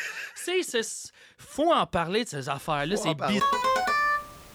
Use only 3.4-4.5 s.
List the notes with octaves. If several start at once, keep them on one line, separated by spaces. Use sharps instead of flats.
C#5
B4
C5
F#5
D5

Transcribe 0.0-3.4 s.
tu sais, faut en parler de ces affaires-là, Faut en c'est parler.